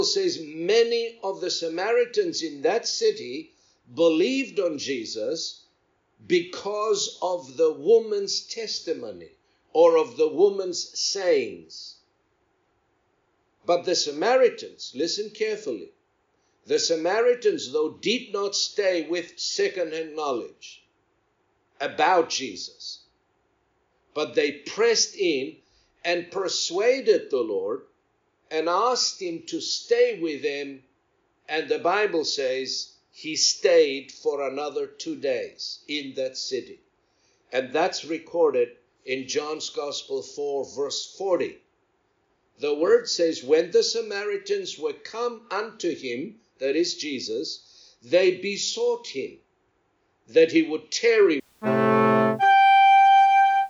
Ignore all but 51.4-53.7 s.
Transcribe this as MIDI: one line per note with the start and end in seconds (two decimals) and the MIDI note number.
51.64 52.31 45
51.64 52.31 48
51.64 52.31 57
52.41 53.60 79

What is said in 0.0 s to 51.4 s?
says many of the Samaritans in that city believed on Jesus because of the woman's testimony or of the woman's sayings. But the Samaritans, listen carefully, the Samaritans, though, did not stay with second hand knowledge. about Jesus. But they pressed in and persuaded the Lord and asked him to stay with them. And the Bible says he stayed for another two days in that city. And that's recorded in John's Gospel 4, verse 40. The word says, When the Samaritans were come unto him, that is Jesus, they besought him that he would tarry